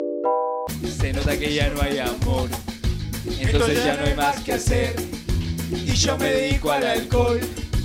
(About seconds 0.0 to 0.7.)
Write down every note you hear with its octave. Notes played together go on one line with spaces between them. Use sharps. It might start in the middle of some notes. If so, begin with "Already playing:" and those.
Already playing: D4 F4 G#4 B4 D5
B4 D#5 G5 B5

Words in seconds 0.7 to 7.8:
se nota que ya no hay amor. Entonces ya no hay más que hacer. Y yo me dedico al alcohol.